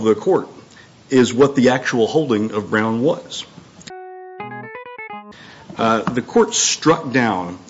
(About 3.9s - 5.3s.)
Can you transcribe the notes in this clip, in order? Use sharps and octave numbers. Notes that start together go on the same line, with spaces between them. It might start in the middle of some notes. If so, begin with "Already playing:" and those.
Already playing: F#4
B2 G#3 G#4
G#4
A4
B4
B4
A4
G#3 G#4